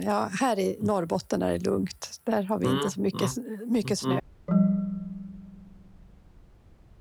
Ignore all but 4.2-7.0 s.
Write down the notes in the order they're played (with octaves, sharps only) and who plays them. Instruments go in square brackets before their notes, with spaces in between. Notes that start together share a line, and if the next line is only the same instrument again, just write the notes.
[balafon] F3 G3